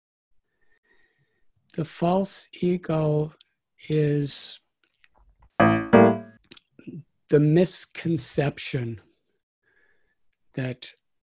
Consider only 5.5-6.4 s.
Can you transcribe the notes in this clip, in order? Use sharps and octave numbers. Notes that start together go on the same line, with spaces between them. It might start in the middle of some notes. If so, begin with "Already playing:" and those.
A1
A2 G3 A#3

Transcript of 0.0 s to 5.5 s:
the false ego is